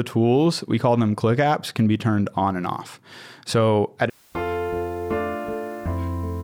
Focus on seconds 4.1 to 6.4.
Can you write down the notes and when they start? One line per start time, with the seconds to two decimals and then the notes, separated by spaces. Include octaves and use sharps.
4.35 F2 F4 A4
4.73 F2
5.10 A3 D4 F4
5.48 A3
5.85 F2 C4 E4
6.23 A3